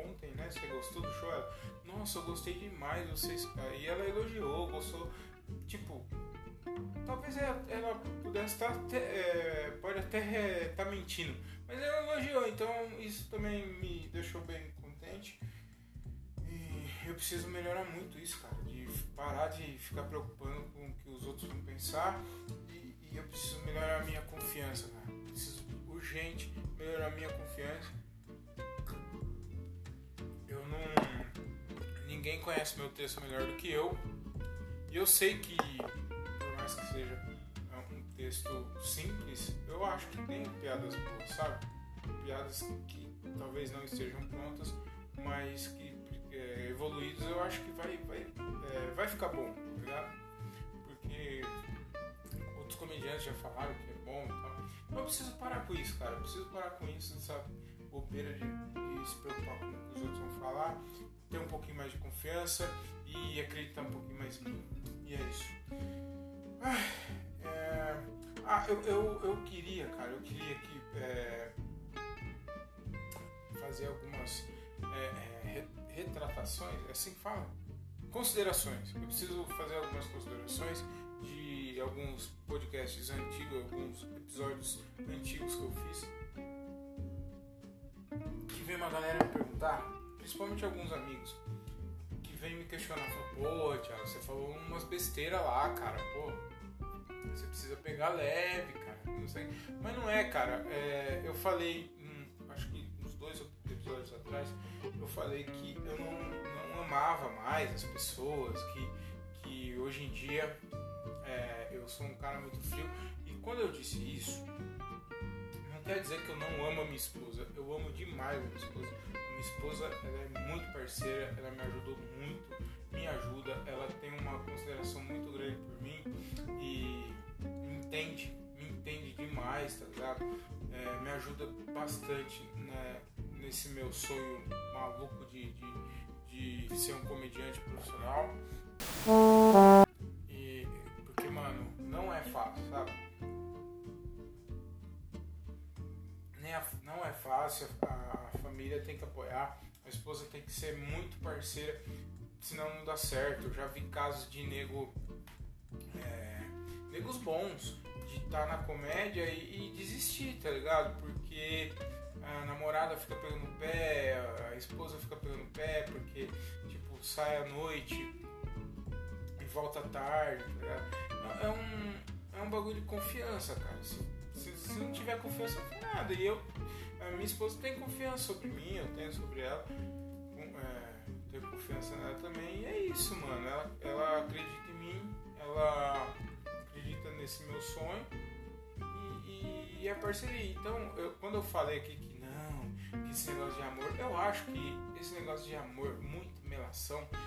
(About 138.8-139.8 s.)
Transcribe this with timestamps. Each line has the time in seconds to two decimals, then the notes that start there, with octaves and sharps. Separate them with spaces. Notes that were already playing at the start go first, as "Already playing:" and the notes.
139.07 A3
139.53 G3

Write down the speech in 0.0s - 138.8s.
ontem, né? Você gostou do show? Ela, Nossa, eu gostei demais, vocês. E ela elogiou, gostou. Tipo, talvez ela, pudesse estar até, é, pode até estar tá mentindo, mas ela elogiou, então isso também me deixou bem contente eu preciso melhorar muito isso, cara. De parar de ficar preocupando com o que os outros vão pensar. E, eu preciso melhorar a minha confiança, cara. Preciso urgente melhorar a minha confiança. Eu não. Ninguém conhece meu texto melhor do que eu. E eu sei que, por mais que seja um texto simples, eu acho que tem piadas boas, sabe? Piadas que talvez não estejam prontas, mas que é, evoluídos, eu acho que vai, vai, é, vai ficar bom, tá ligado? Porque outros comediantes já falaram que é bom e tal. Eu preciso parar com isso, cara. Eu preciso parar com isso, essa bobeira de, de se preocupar com o que os outros vão falar, ter um pouquinho mais de confiança e acreditar um pouquinho mais em mim. E é isso. Ah, é... ah eu, eu, eu queria, cara, eu queria que é... fazer algumas é, é retratações, é assim que fala? Considerações. Eu preciso fazer algumas considerações de alguns podcasts antigos, alguns episódios antigos que eu fiz. Que vem uma galera me perguntar, principalmente alguns amigos, que vem me questionar, pô, Thiago, você falou umas besteiras lá, cara, pô, você precisa pegar leve, cara, não sei. Mas não é, cara, é, eu falei, hum, acho que uns dois episódios atrás, eu falei que eu não, não amava mais as pessoas, que, que hoje em dia é, eu sou um cara muito frio. E quando eu disse isso, não quer dizer que eu não amo a minha esposa. Eu amo demais a minha esposa. A minha esposa ela é muito parceira, ela me ajudou muito, me ajuda, ela tem uma consideração muito grande por mim e entende, me entende demais, tá ligado? É, me ajuda bastante né, nesse meu sonho maluco de, de, de ser um comediante profissional.